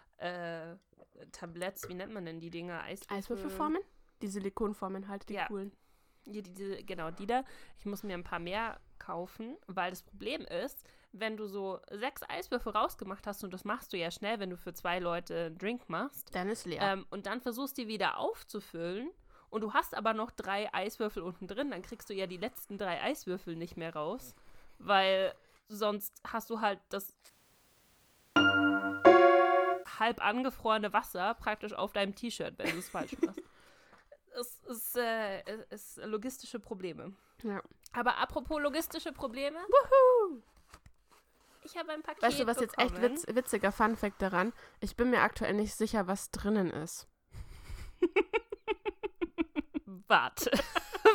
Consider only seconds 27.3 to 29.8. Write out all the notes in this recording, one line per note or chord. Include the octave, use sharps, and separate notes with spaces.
G2 F6 F7
F4 F#4 C#5 F5